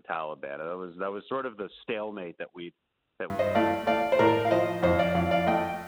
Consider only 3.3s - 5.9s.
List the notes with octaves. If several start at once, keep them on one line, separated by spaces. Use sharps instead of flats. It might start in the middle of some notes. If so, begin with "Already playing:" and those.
Already playing: G2
C5 D#5
A3 D5 F5
A3 D5 F5
C5
A2 A#4 D5
F5
F3 C5 D#5
F2 C5 D#5
D5 F5
F2 D5 F5
D5 F5
A3 D#5 G5